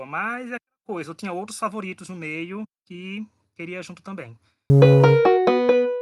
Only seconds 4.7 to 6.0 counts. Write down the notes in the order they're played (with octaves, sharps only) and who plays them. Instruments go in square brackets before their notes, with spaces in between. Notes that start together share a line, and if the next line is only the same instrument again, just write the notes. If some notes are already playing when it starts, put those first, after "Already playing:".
Already playing: [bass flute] C#3
[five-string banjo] B4
A#4
F#4
B3
B4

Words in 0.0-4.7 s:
Mas é coisa, eu tinha outros favoritos no meio que queria junto também.